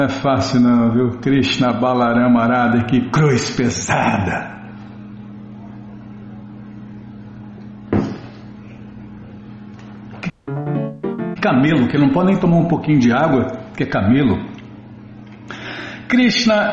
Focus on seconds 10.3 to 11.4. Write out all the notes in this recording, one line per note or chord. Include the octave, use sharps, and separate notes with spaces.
C#3
D3
D3 F3
A3 C#4
G3 A#3
F3 A3